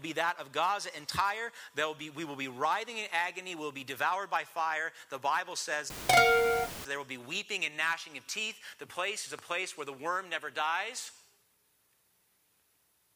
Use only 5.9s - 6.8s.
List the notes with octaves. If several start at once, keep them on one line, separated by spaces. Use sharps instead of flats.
A#4 F5 F#5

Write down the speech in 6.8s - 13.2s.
there will be weeping and gnashing of teeth. The place is a place where the worm never dies.